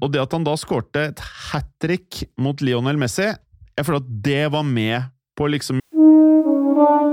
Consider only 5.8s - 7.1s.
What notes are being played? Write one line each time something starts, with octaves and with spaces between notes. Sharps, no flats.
D#4
C#4
D4